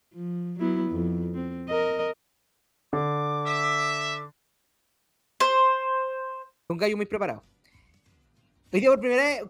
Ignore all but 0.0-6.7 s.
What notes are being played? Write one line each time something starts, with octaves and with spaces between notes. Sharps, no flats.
F3
F#3 B3 E4
F2
C4
A#4 D#5
D3 D6
E5
C5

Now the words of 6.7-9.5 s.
un gallo muy preparado. Hoy día por primera vez,